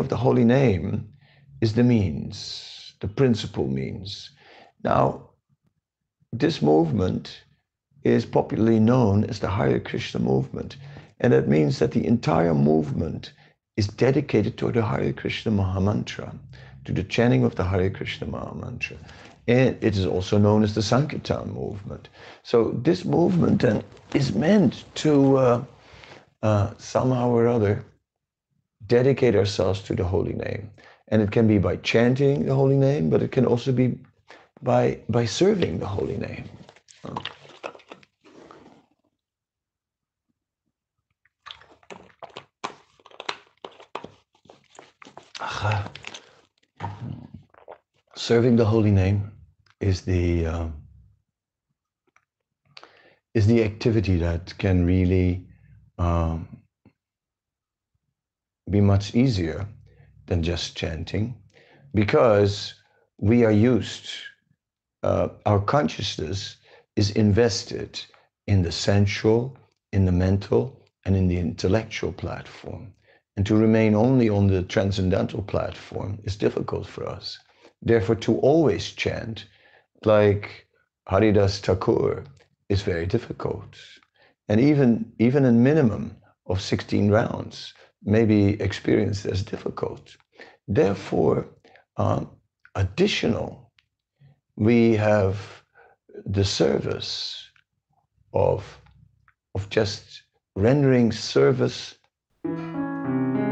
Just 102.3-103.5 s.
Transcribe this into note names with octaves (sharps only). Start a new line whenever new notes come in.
E3
C#4
C3
G#3